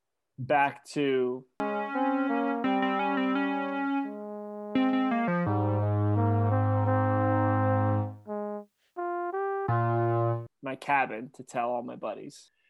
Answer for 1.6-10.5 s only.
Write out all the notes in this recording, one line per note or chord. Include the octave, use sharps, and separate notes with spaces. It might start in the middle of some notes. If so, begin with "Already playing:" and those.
Already playing: G#3 C#4
C4
A#3
G3 C4
C4
C#4
C4
C#4
G#3
C4
C4
A#3
F3
G#2 G3
G#3
A#3
C4
C4
G#3
F4
G4
A#2 F4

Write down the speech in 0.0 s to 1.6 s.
back to